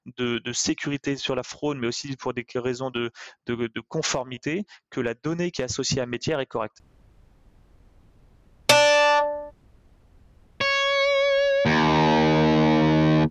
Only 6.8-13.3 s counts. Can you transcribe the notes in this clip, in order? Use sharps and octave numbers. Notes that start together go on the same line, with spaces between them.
D4
C#5
D#2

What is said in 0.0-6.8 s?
de, sécurité sur la fraude, mais aussi pour des raisons de, conformité, que la donnée qui est associée à Métier est correcte.